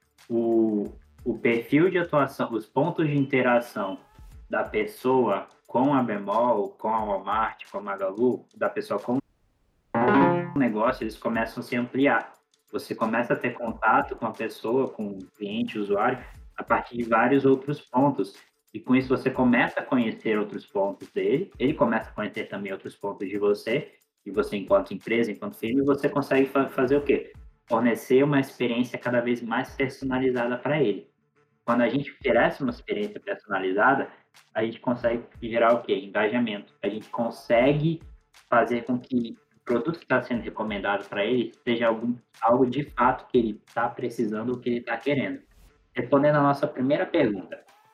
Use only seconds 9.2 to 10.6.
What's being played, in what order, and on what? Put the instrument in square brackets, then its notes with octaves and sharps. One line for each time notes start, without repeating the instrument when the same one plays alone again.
[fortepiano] A#2
B2
G#3
C#3
F3